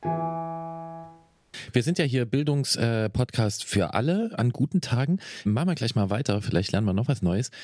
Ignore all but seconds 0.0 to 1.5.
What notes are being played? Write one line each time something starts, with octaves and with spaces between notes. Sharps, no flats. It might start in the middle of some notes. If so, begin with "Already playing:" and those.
E3 G#5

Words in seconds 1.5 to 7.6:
wir sind ja hier Bildungspodcast für alle an guten Tagen. Machen wir gleich mal weiter, vielleicht lernen wir noch was Neues.